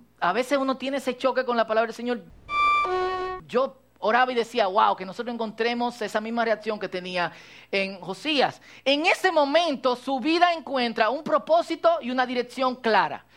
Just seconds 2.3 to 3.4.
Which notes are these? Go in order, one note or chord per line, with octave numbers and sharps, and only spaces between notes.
D6
F#4